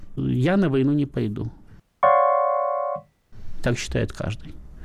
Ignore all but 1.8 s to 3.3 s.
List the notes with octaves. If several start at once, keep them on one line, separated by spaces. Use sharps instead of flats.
C#5 D5 F5 F#5 C6 C#6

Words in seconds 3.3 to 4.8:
Так считает каждый.